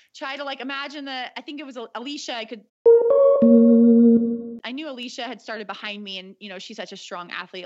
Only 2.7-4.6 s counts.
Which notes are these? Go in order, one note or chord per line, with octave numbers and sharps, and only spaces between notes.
A#4
C#5
A#3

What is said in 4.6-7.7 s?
I knew Alicia had started behind me, and you know she's such a strong athlete,